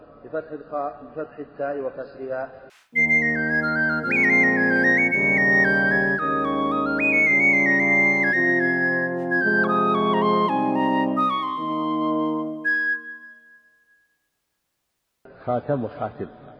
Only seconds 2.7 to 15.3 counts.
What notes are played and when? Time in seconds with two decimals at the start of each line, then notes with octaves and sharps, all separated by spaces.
2.95 D#2 D#3 A#3 C7
3.09 C7
3.22 A#6
3.36 G6
3.49 G#6
3.63 F6
3.76 G6
3.89 F6
4.03 A#2 F3 G#3 C4 F6
4.11 D#7
4.16 C#7
4.24 A#6
4.30 C7
4.43 A#6
4.57 G#6
4.70 G6
4.84 A#6
4.98 C#7
5.11 D#2 C#3 G3 C#7
5.38 A#6
5.65 G6
5.91 G#6
6.18 D#2 D#3 G#3 C#4 D#6
6.45 C#6
6.72 D#6
6.86 F6
7.00 D#7
7.12 C#7
7.26 C#3 G3 C#4 F4 C7
7.40 C#7
7.53 C7
7.66 A#6
7.80 C7
8.24 G#6
8.33 C3 F3 C4 F4 A#6
8.60 G#6
9.31 G#6
9.41 C3 F3 G#3 G6
9.64 C#6
9.68 D#6
9.95 C#6
10.14 A#5
10.22 C6
10.49 C3 G3 C4 D#4 G#5
10.76 A#5
11.17 D#6
11.30 C#6
11.43 C6
11.56 D#3 A#3 D#4
12.65 G#6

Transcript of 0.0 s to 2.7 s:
بفتح الخاء بفتح التاء وكسرها.